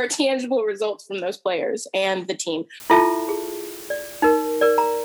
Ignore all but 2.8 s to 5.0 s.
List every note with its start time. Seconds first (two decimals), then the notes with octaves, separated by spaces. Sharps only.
2.90 E4 F4 A4 E5 A5
3.29 G#4
3.90 D5
4.22 D#4 A#4
4.61 A#4 D5
4.78 A#5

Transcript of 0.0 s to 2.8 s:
are tangible results from those players and the team.